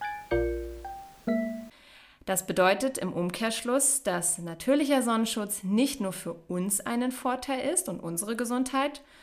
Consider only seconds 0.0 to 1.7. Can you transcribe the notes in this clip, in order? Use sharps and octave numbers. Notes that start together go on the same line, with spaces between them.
G#5 F#6 G#6 A6 D7
A#1 F4 A#4 D5 G6 C#7
G5
G#3 A#3 E5 B6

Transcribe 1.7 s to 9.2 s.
Das bedeutet im Umkehrschluss, dass natürlicher Sonnenschutz nicht nur für uns einen Vorteil ist und unsere Gesundheit,